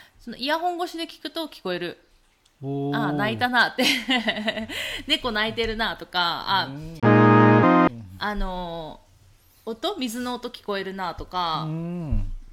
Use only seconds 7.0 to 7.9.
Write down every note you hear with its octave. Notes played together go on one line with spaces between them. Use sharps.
A#2 G#3 D#4
F3 C4 D#4